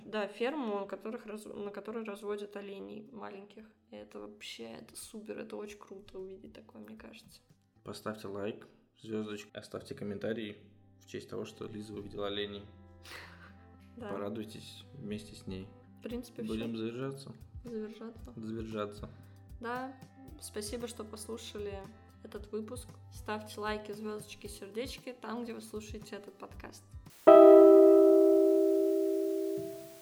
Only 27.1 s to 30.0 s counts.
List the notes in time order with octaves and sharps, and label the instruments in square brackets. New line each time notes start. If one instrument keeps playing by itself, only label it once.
[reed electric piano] E4 G4 D#5 E5